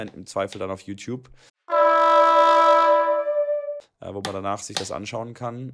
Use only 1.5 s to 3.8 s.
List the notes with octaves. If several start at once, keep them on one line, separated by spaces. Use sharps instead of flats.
E4 D5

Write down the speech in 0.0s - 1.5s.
im Zweifel dann auf YouTube,